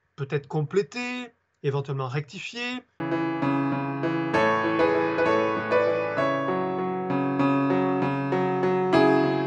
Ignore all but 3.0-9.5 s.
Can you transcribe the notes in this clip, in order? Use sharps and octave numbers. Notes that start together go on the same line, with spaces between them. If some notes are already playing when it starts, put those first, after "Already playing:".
Already playing: C#3 E3
E3
C#3
C#3
E3
A2 A4 C#5
E3
G#4 B4
E3
B4
A2 A4 C#5
A2
B4 D5
E3
C#3 C#5 E5
F#3
F#3
C#3
C#3
F#3
C#3
F#3
F#3
C#3 E4 G#4
C#3